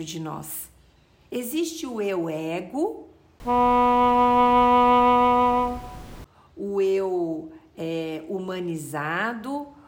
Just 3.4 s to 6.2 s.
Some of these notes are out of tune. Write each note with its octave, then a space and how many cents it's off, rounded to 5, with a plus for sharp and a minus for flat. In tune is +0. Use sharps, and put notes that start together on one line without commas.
B3 -10